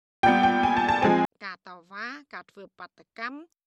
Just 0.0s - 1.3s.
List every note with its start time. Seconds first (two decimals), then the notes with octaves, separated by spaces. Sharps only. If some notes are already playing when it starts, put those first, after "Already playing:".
0.23 A#2 G3 B3 G5
0.43 G5
0.63 G#5
0.77 A5
0.89 A5
1.02 F3 G#3 C4 G#5